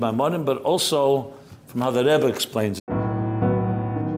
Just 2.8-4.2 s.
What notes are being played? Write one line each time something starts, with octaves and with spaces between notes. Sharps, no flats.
B1 A2 F#3 B3 F#4
B1 A2 F#3 B3 F#4
D#3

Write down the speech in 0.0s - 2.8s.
Maimonim, but also from how the Rebbe explains